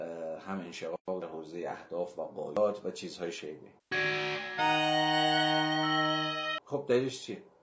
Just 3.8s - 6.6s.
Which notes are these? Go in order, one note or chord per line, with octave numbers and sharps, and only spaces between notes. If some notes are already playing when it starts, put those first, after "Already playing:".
F#4 D5 G#6 A#6 D#7
D#3 D#5 F#5 A#5
G7
E6 A#6 F#7